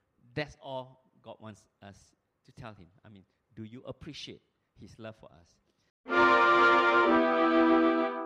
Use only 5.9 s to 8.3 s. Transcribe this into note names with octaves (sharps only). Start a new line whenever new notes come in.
C4 F4 A#4 D5
B3 E4 G4